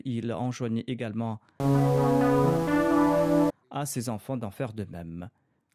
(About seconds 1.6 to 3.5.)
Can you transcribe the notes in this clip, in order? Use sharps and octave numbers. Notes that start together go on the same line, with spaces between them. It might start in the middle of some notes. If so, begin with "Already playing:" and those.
Already playing: C#3
B3
C#3
B3
E3
D4
E3
E3